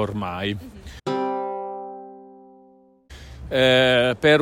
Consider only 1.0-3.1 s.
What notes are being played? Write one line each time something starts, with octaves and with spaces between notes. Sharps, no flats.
G3 C4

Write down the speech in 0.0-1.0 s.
ormai,